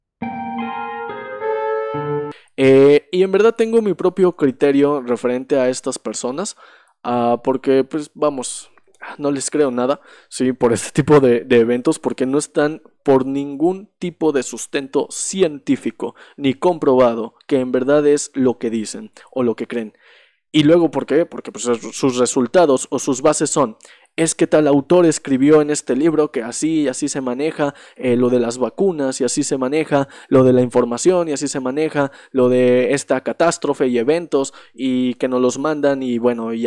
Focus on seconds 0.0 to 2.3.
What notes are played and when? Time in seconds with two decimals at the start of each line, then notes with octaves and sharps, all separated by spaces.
0.22 A#3 G5
0.58 A#4 G#5 C6
1.09 G#4 C5
1.41 A4 C#5
1.94 D3